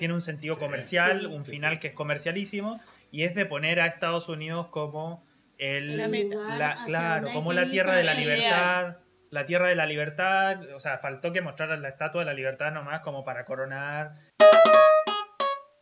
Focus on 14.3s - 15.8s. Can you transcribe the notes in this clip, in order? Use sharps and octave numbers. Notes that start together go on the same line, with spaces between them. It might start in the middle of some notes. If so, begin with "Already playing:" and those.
G#4 D#5
E5
D#5
C#5
G#4
C#5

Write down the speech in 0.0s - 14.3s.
tiene un sentido Sí, comercial, sí, un final sí. que es comercialísimo, y es de poner a Estados Unidos como el, La la- claro, como la tierra de la libertad, la tierra de la libertad, o sea, faltó que mostraran la estatua de la libertad nomás como para coronar